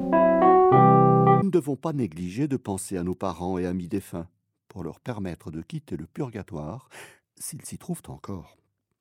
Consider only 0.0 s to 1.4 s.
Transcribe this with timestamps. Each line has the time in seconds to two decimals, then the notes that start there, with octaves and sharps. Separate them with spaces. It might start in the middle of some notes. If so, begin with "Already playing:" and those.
Already playing: F#3 C4
0.13 E4
0.42 F#4
0.71 C3 E3 G3 G4
1.27 G4